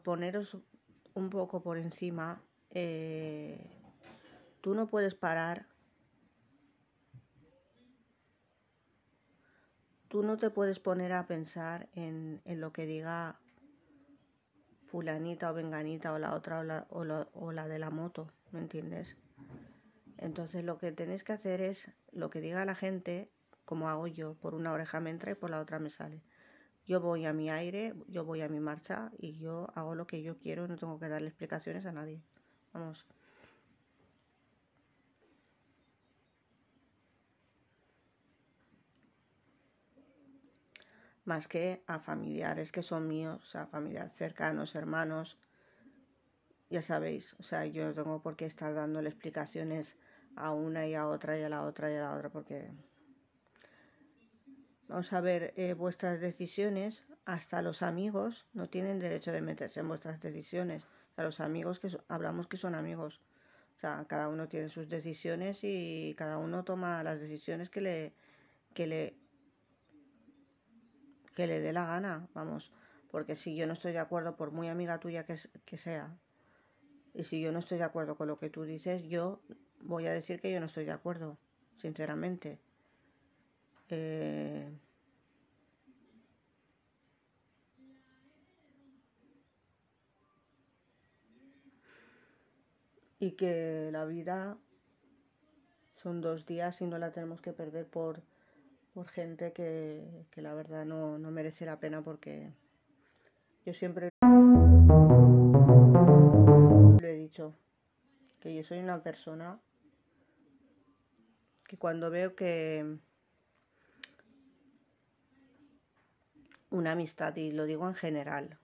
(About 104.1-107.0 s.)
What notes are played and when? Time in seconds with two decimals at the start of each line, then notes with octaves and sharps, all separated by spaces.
104.22 B3
104.55 E2
104.89 D#3
105.10 B2
105.54 C#3
105.69 B2
105.95 F3
106.08 D3
106.34 G#2
106.47 D3
106.70 G#2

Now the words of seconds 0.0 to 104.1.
poneros un poco por encima, eh, tú no puedes parar tú no te puedes poner a pensar en, en lo que diga fulanita o venganita o la otra o la, o, la, o la de la moto, ¿me entiendes? Entonces lo que tenéis que hacer es lo que diga la gente, como hago yo, por una oreja me entra y por la otra me sale. Yo voy a mi aire, yo voy a mi marcha y yo hago lo que yo quiero, no tengo que darle explicaciones a nadie. Vamos. Más que a familiares que son míos, a familiares cercanos, hermanos. Ya sabéis, o sea, yo no tengo por qué estar dándole explicaciones a una y a otra y a la otra y a la otra porque vamos a ver eh, vuestras decisiones, hasta los amigos no tienen derecho de meterse en vuestras decisiones. A los amigos que hablamos que son amigos. O sea, cada uno tiene sus decisiones y cada uno toma las decisiones que le, que le que le dé la gana, vamos, porque si yo no estoy de acuerdo, por muy amiga tuya que, sea, y si yo no estoy de acuerdo con lo que tú dices, yo voy a decir que yo no estoy de acuerdo, sinceramente. Eh... Y que la vida son dos días y no la tenemos que perder por por gente que, que la verdad no, no merece la pena porque yo siempre